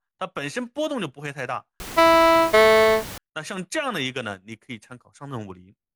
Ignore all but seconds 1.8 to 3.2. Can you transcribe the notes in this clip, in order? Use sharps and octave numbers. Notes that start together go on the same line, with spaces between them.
E4
A3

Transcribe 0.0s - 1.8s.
它本身波动就不会太大，